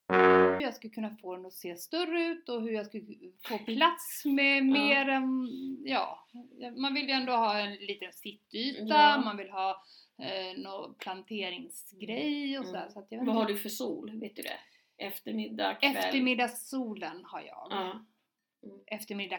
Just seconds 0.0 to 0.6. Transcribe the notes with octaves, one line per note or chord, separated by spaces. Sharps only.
F#2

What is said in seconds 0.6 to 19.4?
jag skulle kunna få den att se större ut och hur jag skulle få plats med mer än, ja, man vill ju ändå ha en liten sittyta, Ja. man vill ha eh, någon planteringsgrej och sådär. Mm. Så att jag vet Vad har du för sol? Vet du det? Eftermiddag, kväll? Eftermiddagssolen har jag. Ja. Eftermiddag